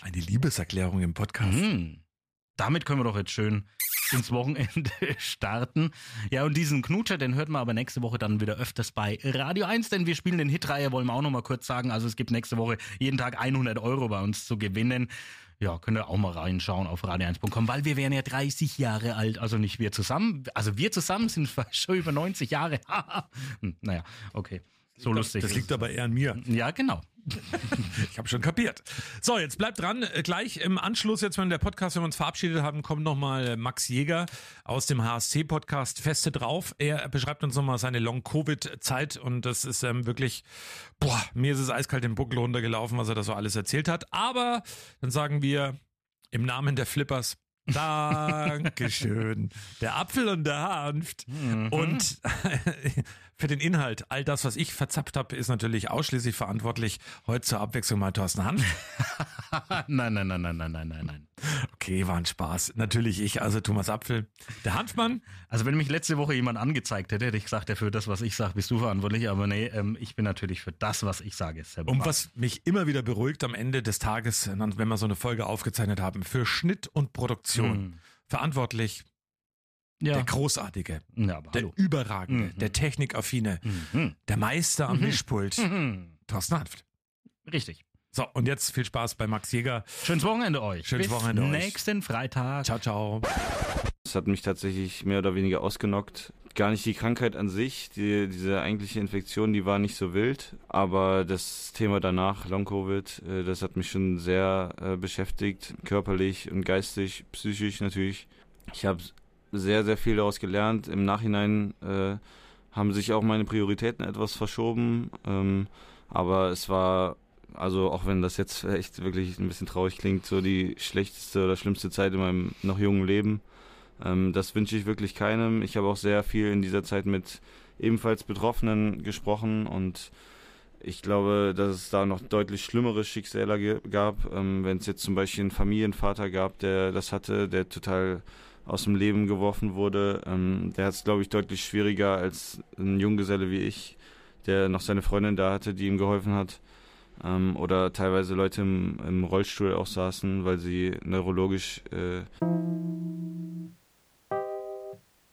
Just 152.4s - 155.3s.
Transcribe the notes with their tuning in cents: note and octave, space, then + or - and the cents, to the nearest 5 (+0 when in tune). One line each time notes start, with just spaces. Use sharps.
F3 -35 D#4 +40
G4 +0 C5 -40 D#5 +0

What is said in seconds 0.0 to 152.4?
Eine Liebeserklärung im Podcast. Hm. Damit können wir doch jetzt schön ins Wochenende starten. Ja, und diesen Knutscher, den hört man aber nächste Woche dann wieder öfters bei Radio 1, denn wir spielen den Hitreihe, wollen wir auch noch mal kurz sagen. Also es gibt nächste Woche jeden Tag 100 Euro bei uns zu gewinnen. Ja, könnt ihr auch mal reinschauen auf radio1.com, weil wir wären ja 30 Jahre alt, also nicht wir zusammen. Also wir zusammen sind schon über 90 Jahre. Hm, naja, okay. So lustig. Das liegt aber eher an mir. Ja, genau. Ich habe schon kapiert. So, jetzt bleibt dran. Äh, Gleich im Anschluss, jetzt wenn der Podcast, wenn wir uns verabschiedet haben, kommt nochmal Max Jäger aus dem HSC-Podcast Feste drauf. Er beschreibt uns nochmal seine Long-Covid-Zeit und das ist ähm, wirklich, boah, mir ist es eiskalt den Buckel runtergelaufen, was er da so alles erzählt hat. Aber dann sagen wir im Namen der Flippers, Dankeschön. Der Apfel und der Hanft. Und für den Inhalt, all das, was ich verzappt habe, ist natürlich ausschließlich verantwortlich heute zur Abwechslung mal Thorsten Hanft. nein, nein, nein, nein, nein, nein, nein, nein. Okay, war ein Spaß. Natürlich ich, also Thomas Apfel. Der Hanfmann, Also wenn mich letzte Woche jemand angezeigt hätte, hätte ich gesagt, ja, für das, was ich sage, bist du verantwortlich. Aber nee, ähm, ich bin natürlich für das, was ich sage, selber und was mich immer wieder beruhigt am Ende des Tages, wenn wir so eine Folge aufgezeichnet haben, für Schnitt und Produktion verantwortlich ja. der Großartige, ja, aber der hallo. Überragende, der Technikaffine, Mhm. der Meister am Mischpult, Mhm. Thorsten Hanft. Richtig. So, und jetzt viel Spaß bei Max Jäger. Schönes Wochenende euch. Schönes Bis Wochenende euch. nächsten Freitag. Ciao, ciao. Es hat mich tatsächlich mehr oder weniger ausgenockt. Gar nicht die Krankheit an sich, die, diese eigentliche Infektion, die war nicht so wild, aber das Thema danach, Long-Covid, äh, das hat mich schon sehr äh, beschäftigt, körperlich und geistig, psychisch natürlich. Ich habe sehr, sehr viel daraus gelernt. Im Nachhinein äh, haben sich auch meine Prioritäten etwas verschoben, ähm, aber es war also auch wenn das jetzt echt wirklich ein bisschen traurig klingt, so die schlechteste oder schlimmste Zeit in meinem noch jungen Leben. Ähm, das wünsche ich wirklich keinem. Ich habe auch sehr viel in dieser Zeit mit ebenfalls Betroffenen gesprochen und ich glaube, dass es da noch deutlich schlimmere Schicksale gab. Ähm, wenn es jetzt zum Beispiel einen Familienvater gab, der das hatte, der total aus dem Leben geworfen wurde, ähm, der hat es, glaube ich, deutlich schwieriger als ein Junggeselle wie ich, der noch seine Freundin da hatte, die ihm geholfen hat ähm, oder teilweise Leute im, im Rollstuhl auch saßen, weil sie neurologisch äh,